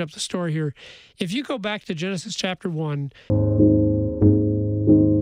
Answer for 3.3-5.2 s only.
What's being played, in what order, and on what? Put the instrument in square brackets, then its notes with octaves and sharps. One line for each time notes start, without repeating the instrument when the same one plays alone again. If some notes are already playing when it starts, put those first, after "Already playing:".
Already playing: [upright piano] D#2 D#3 G#3 C4 [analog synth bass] G#2
[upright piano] D#2 D#3 G#3 C4
[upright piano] D#2 D#3 G#3 C4 [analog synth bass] G#2
[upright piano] D#2 D#3 G#3 C4